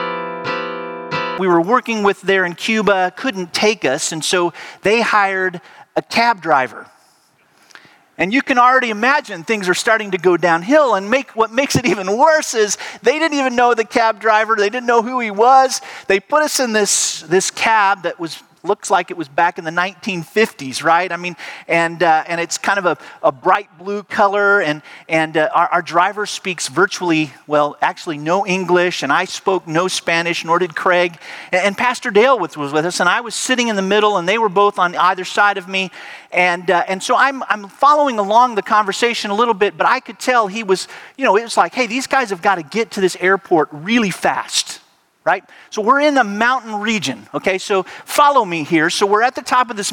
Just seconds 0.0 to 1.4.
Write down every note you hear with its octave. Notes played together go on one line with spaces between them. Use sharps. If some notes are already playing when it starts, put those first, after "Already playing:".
Already playing: F3 B3 E4 G4 D5
F3 B3 E4 G4 D5
F3 B3 E4 G4 D5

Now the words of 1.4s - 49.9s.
we were working with there in Cuba couldn't take us, and so they hired a cab driver. And you can already imagine things are starting to go downhill. And make, what makes it even worse is they didn't even know the cab driver. They didn't know who he was. They put us in this, this cab that was looks like it was back in the 1950s, right? I mean, and, uh, and it's kind of a, a bright blue color, and, and uh, our, our driver speaks virtually, well, actually no English, and I spoke no Spanish, nor did Craig. And, and Pastor Dale was, was with us, and I was sitting in the middle, and they were both on either side of me. And, uh, and so I'm, I'm following along the conversation a little bit, but I could tell he was, you know, it was like, hey, these guys have got to get to this airport really fast right? So we're in the mountain region, okay? So follow me here. So we're at the top of this